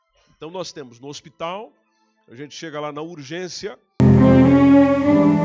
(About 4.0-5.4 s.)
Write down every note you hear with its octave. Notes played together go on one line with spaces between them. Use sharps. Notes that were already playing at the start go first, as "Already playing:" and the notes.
Already playing: F2 C3 F3 G#3
C4
C#4
G#2 E3 G3 D4